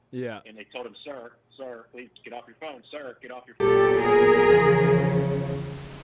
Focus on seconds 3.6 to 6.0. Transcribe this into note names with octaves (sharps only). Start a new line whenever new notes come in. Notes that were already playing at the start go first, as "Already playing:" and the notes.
Already playing: A#2 F#3 B3 G4 A4
G#4 A#4
E2 C#3 F3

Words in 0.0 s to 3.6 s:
Yeah. And they told him, "Sir, sir, please get off your phone, sir, get off your